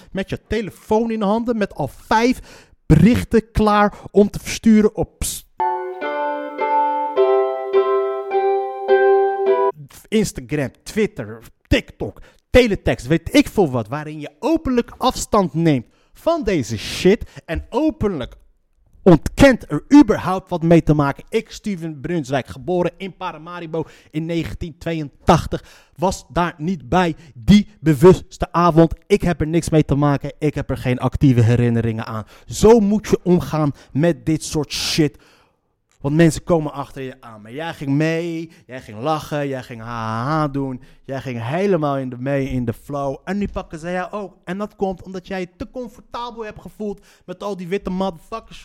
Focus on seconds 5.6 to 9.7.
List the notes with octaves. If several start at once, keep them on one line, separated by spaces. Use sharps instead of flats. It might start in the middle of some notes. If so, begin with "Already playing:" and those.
Already playing: F#4 C5 F#5 A5
D4 A4 C5
D4 A4 C5
G4 C5 E5
G4 C5 E5
G4 C5 G5
G4 C5 G5
E4 G4 B4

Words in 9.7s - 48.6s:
Instagram, Twitter, TikTok, teletext, weet ik veel wat, waarin je openlijk afstand neemt van deze shit en openlijk ontkent er überhaupt wat mee te maken. Ik, Steven Brunswijk, geboren in Paramaribo in 1982, was daar niet bij die bewuste avond. Ik heb er niks mee te maken. Ik heb er geen actieve herinneringen aan. Zo moet je omgaan met dit soort shit. Want mensen komen achter je aan. Maar jij ging mee, jij ging lachen, jij ging haha doen. Jij ging helemaal in de mee in de flow. En nu pakken ze jou ook. En dat komt omdat jij je te comfortabel hebt gevoeld met al die witte motherfuckers